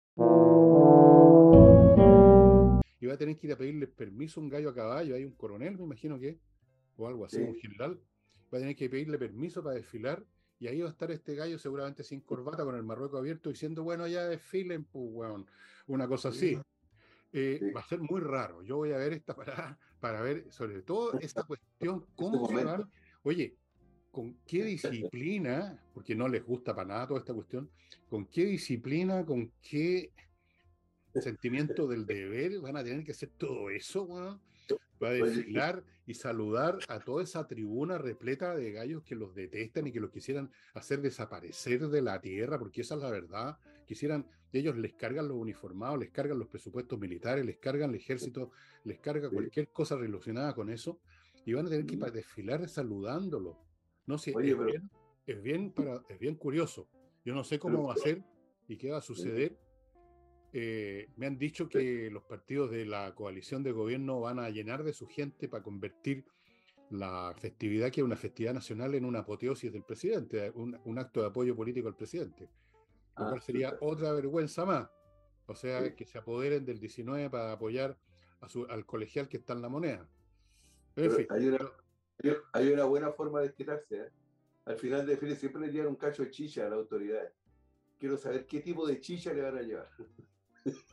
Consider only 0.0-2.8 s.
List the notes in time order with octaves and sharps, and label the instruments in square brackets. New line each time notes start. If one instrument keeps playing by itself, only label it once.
[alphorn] A#2 [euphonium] E3
[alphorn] D3
[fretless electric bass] A1 F2 [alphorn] C#5
[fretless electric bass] B1 A#3 [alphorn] G3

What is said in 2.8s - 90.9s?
y va a tener que ir a pedirle permiso a un gallo a caballo, hay un coronel, me imagino que, o algo así, un general, va a tener que pedirle permiso para desfilar y ahí va a estar este gallo seguramente sin corbata con el marrueco abierto diciendo, bueno, ya desfilen, pues, weón. Una cosa así. Eh, va a ser muy raro. Yo voy a ver esta parada para ver sobre todo esta cuestión, cómo este Oye, ¿con qué disciplina, porque no les gusta para nada toda esta cuestión, con qué disciplina, con qué sentimiento del deber van a tener que hacer todo eso, weón? Va a desfilar y saludar a toda esa tribuna repleta de gallos que los detestan y que los quisieran hacer desaparecer de la tierra, porque esa es la verdad. Quisieran, ellos les cargan los uniformados, les cargan los presupuestos militares, les cargan el ejército, les carga cualquier cosa relacionada con eso, y van a tener que ir para desfilar saludándolo. No sé, es, bien, es, bien para, es bien curioso. Yo no sé cómo va a ser y qué va a suceder eh, me han dicho que los partidos de la coalición de gobierno van a llenar de su gente para convertir la festividad, que es una festividad nacional, en una apoteosis del presidente, un, acto de apoyo político al presidente. Lo cual ah, sería otra vergüenza más. O sea, que se apoderen del 19 para apoyar a su, al colegial que está en la moneda. hay, una, buena forma de estirarse. ¿eh? Al final de fin siempre le llevan un cacho de chicha a la autoridad. Quiero saber qué tipo de chicha le van a llevar.